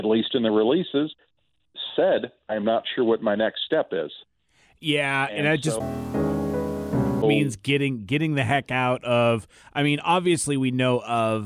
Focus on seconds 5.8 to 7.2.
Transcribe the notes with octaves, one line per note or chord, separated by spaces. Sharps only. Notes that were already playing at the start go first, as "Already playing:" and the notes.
Already playing: E2 B2 G#3 C#4 E5 G5
E2 D#3 G#3 C#4 D#5
B4
C#2 B2 G3 C#4